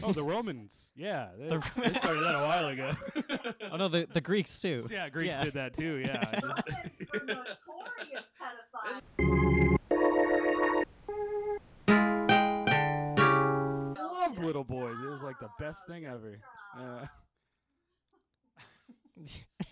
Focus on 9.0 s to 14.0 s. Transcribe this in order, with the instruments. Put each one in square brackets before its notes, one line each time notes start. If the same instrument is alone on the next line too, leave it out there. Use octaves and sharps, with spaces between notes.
[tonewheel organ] D2 C#3 F3 F#3 G#4 C6
D#4 F4 A4 B4 C#5 A#5
G#4
[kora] G#3 E4 F4
G#3 G5
D3 G5
C#3 C#4 E4 G4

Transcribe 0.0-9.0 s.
Oh, the Romans. Yeah, they, The- they started that a while ago. Oh no, the the Greeks too. yeah, Greeks Yeah. did that too. Yeah, The just- Romans were notorious pedophiles.